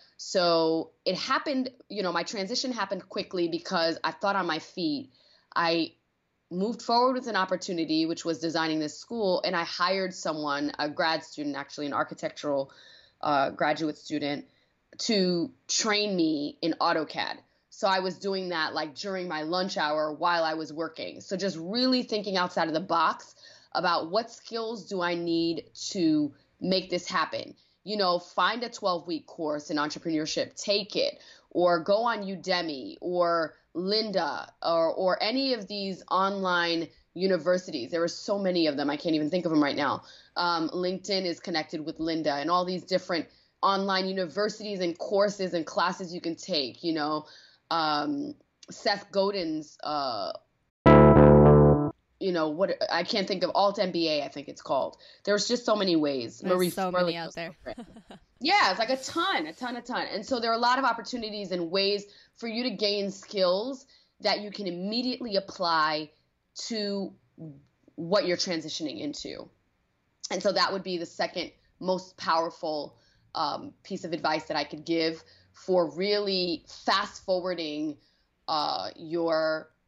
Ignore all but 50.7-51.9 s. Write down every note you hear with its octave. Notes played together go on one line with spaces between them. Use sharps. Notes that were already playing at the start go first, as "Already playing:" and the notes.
D2 E4
D2
D3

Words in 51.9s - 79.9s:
you know what I can't think of alt MBA I think it's called. There's just so many ways. There's Marie so many out there. yeah, it's like a ton, a ton, a ton. And so there are a lot of opportunities and ways for you to gain skills that you can immediately apply to what you're transitioning into. And so that would be the second most powerful um, piece of advice that I could give for really fast forwarding uh, your